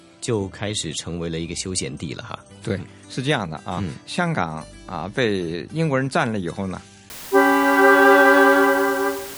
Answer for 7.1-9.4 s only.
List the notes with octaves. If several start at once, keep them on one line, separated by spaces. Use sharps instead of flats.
C#4 G4 B5